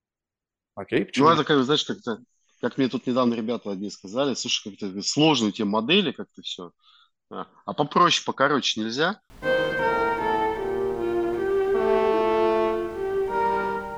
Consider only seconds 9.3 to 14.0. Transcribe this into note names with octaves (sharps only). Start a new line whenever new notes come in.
D#3 C5
A2 A#4
A2 A4
A#2 G4
F4
G4
A3
F4
G4
G3 A#4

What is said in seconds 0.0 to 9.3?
Окей, почему? Ну, это, как, знаешь, как-то, как мне тут недавно ребята одни сказали, слушай, как-то сложные те модели, как-то все. А, а попроще, покороче нельзя?